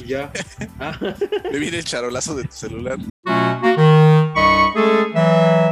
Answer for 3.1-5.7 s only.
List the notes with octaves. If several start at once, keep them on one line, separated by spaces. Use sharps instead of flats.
B2 F#3 A3 C#4 F4 F#4
A#3 F#4
D#3
C2 G2 D#5 B5 C#6
G#3 A3 C#4 G#4 A4
E3 F#3 E5